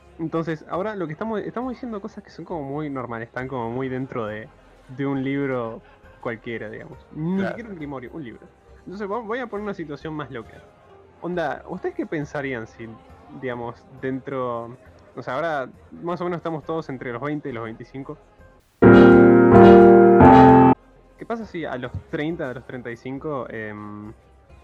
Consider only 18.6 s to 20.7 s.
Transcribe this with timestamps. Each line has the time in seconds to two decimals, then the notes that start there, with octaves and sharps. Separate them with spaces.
18.82 A#2 G3 C4 F4 A#4
19.52 A#2 G3 A#3 F4
20.20 F1 F2 C3